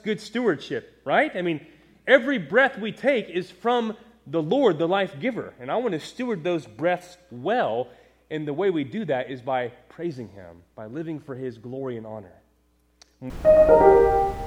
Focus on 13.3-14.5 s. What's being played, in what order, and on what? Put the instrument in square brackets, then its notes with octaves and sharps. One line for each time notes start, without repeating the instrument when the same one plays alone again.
[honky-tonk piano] D#5
D#5
A#4
G4